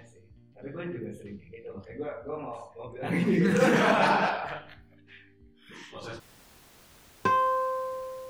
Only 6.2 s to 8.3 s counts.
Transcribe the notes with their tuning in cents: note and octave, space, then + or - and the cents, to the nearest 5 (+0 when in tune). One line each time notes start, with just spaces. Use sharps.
C5 -10